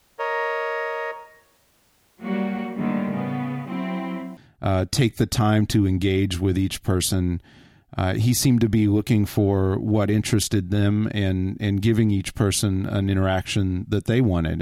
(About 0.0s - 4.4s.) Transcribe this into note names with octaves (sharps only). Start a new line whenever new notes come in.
A#4 C#5 D#5
F#3 G3 A#3 F#4
A2 D3 D#3 G3 A#3
C#3 B3
F#3 C4 E4